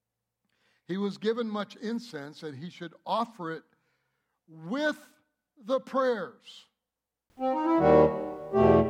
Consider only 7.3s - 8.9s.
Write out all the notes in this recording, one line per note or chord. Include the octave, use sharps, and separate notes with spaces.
C4
D#4
E4
D#2 D#3 G3 F#4
E2 B2 A3 G4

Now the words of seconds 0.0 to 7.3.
He was given much incense and he should offer it with the prayers